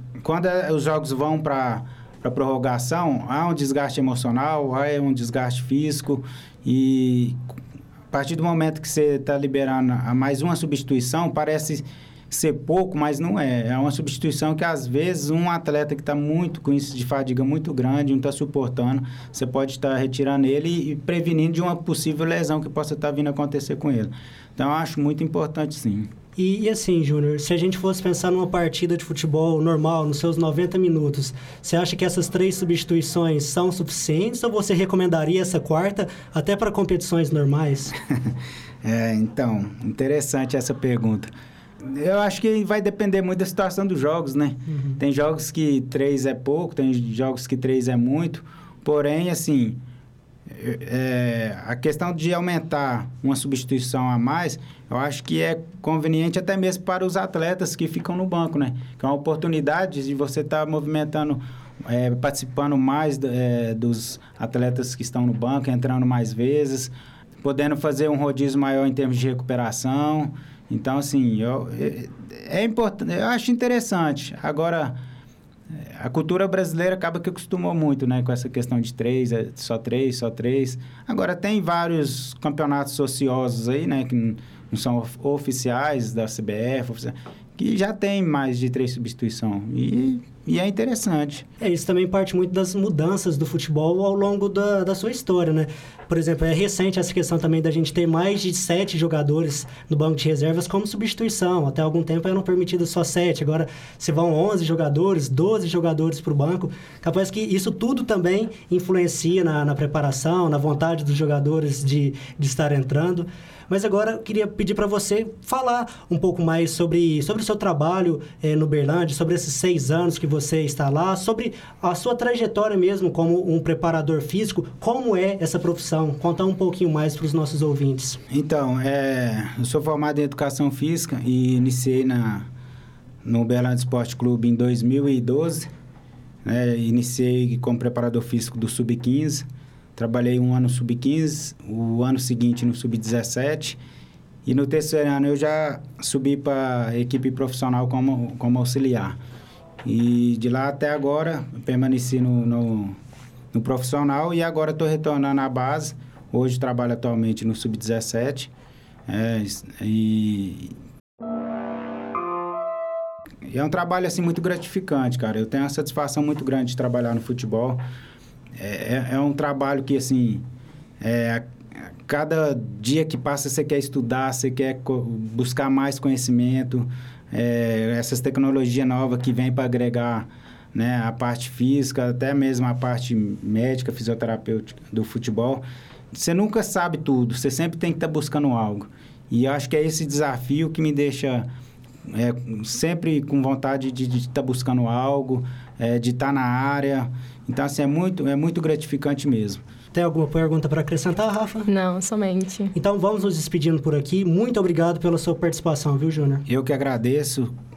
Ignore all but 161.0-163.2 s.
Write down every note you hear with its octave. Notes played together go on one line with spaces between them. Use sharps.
C2 G2 A#3 E5
F3 F4 C6 D6 D#6
E5